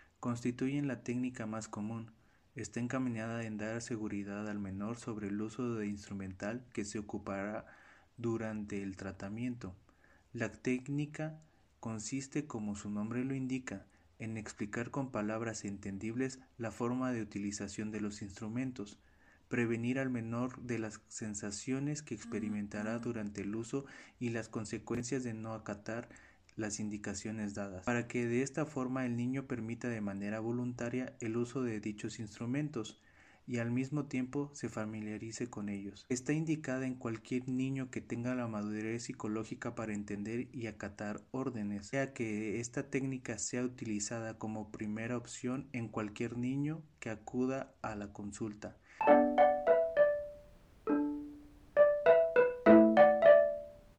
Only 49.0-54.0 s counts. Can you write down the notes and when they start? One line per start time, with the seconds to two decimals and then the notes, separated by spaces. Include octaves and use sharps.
49.01 A5
49.07 B3 D4 A4 D5 F#5
49.38 D5 F#5
49.67 B4 E5
49.97 D5
50.87 D4 A4
51.77 D5
52.06 B4 E5
52.36 B4
52.66 A3 E4 A4 B4 E5
52.97 D5 F#5
53.22 E5
53.26 D5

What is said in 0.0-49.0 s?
constituyen la técnica más común, está encaminada en dar seguridad al menor sobre el uso de instrumental que se ocupará durante el tratamiento. La técnica consiste, como su nombre lo indica, en explicar con palabras entendibles la forma de utilización de los instrumentos, prevenir al menor de las sensaciones que experimentará durante el uso y las consecuencias de no acatar las indicaciones dadas, para que de esta forma el niño permita de manera voluntaria el uso de dichos instrumentos y al mismo tiempo se familiarice con ellos. Está indicada en cualquier niño que tenga la madurez psicológica para entender y acatar órdenes, ya que esta técnica sea utilizada como primera opción en cualquier niño que acuda a la consulta